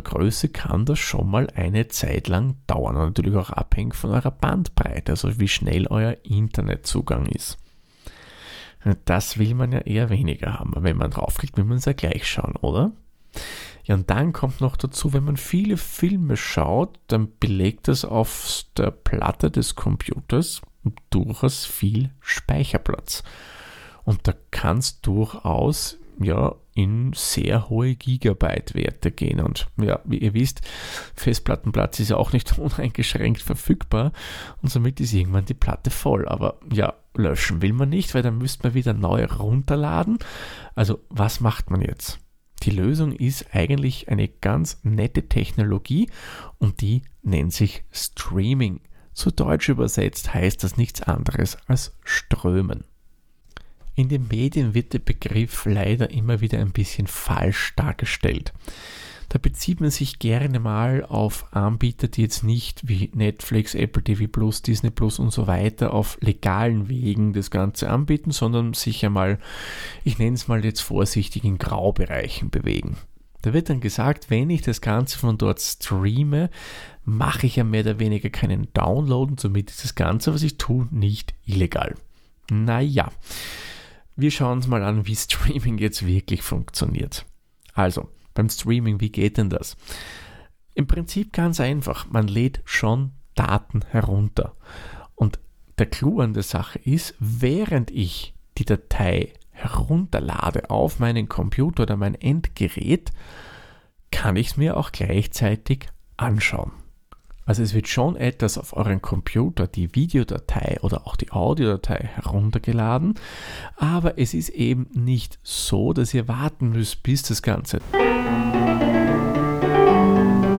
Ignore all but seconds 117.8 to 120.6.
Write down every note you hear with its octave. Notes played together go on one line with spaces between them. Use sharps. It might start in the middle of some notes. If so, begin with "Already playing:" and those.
G4
B3 A#4
A#2
A#2 F#4
E4
A#2 D4
E4
D3
D3
D3 F#4
G4
G2 F#4
B2
G3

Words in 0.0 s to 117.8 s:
Größe kann das schon mal eine Zeit lang dauern. Und natürlich auch abhängig von eurer Bandbreite, also wie schnell euer Internetzugang ist. Das will man ja eher weniger haben. Wenn man draufklickt, will man es ja gleich schauen, oder? Ja, und dann kommt noch dazu, wenn man viele Filme schaut, dann belegt das auf der Platte des Computers durchaus viel Speicherplatz. Und da kann es durchaus ja in sehr hohe Gigabyte-Werte gehen. Und ja, wie ihr wisst, Festplattenplatz ist ja auch nicht uneingeschränkt verfügbar und somit ist irgendwann die Platte voll. Aber ja, löschen will man nicht, weil dann müsste man wieder neu runterladen. Also was macht man jetzt? Die Lösung ist eigentlich eine ganz nette Technologie und die nennt sich Streaming. Zu Deutsch übersetzt heißt das nichts anderes als Strömen. In den Medien wird der Begriff leider immer wieder ein bisschen falsch dargestellt. Da bezieht man sich gerne mal auf Anbieter, die jetzt nicht wie Netflix, Apple TV Plus, Disney Plus und so weiter auf legalen Wegen das Ganze anbieten, sondern sich einmal, ich nenne es mal jetzt vorsichtig, in Graubereichen bewegen. Da wird dann gesagt, wenn ich das Ganze von dort streame, mache ich ja mehr oder weniger keinen Download und somit ist das Ganze, was ich tue, nicht illegal. Naja, wir schauen uns mal an, wie Streaming jetzt wirklich funktioniert. Also, beim Streaming, wie geht denn das? Im Prinzip ganz einfach, man lädt schon Daten herunter. Und der Clou an der Sache ist, während ich die Datei herunterlade auf meinen Computer oder mein Endgerät, kann ich es mir auch gleichzeitig anschauen. Also es wird schon etwas auf euren Computer, die Videodatei oder auch die Audiodatei heruntergeladen, aber es ist eben nicht so, dass ihr warten müsst, bis das Ganze